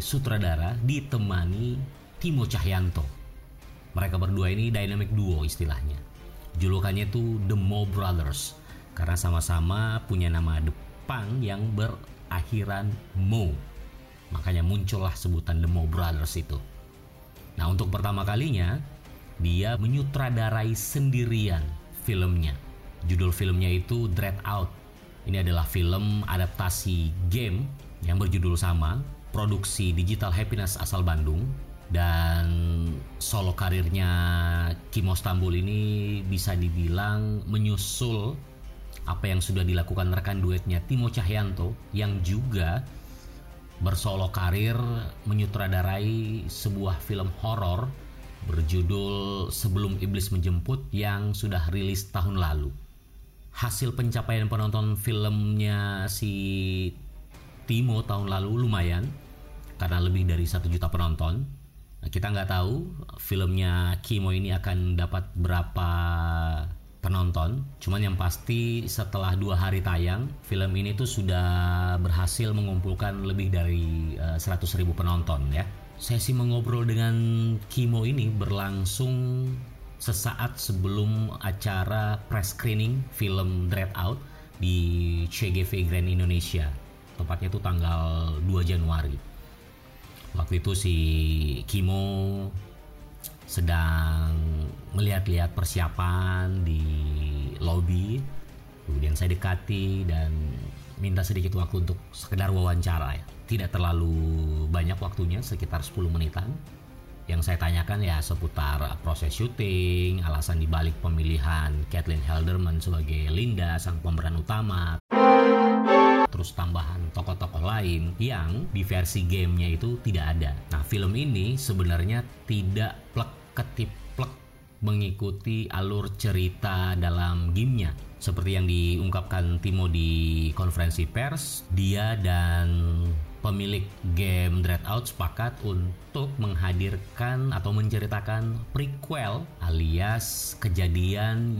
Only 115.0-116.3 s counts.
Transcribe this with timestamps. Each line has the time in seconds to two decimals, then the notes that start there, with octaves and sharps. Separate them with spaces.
115.11 A3 B3 C4 A#4 G5 C6
115.85 C4 G4 A4 C#5 D5